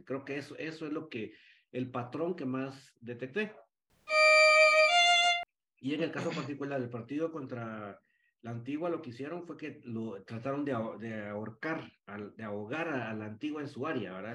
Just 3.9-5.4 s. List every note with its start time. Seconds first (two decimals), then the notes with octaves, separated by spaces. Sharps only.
4.10 D#5 D7
4.89 F5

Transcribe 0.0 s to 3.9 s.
Creo que eso, eso es lo que, el patrón que más detecté.